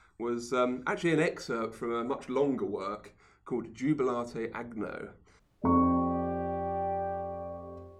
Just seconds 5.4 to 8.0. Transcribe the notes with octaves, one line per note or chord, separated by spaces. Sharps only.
F2 G4 D5 C#6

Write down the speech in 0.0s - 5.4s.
was um, actually an excerpt from a much longer work called Jubilate Agno.